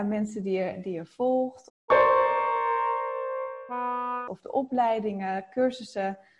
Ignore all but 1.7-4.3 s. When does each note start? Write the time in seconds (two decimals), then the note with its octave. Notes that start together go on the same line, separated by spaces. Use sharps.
1.90 A#4 C5 D5 C#6
3.70 B3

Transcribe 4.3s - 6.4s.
Of de opleidingen, cursussen.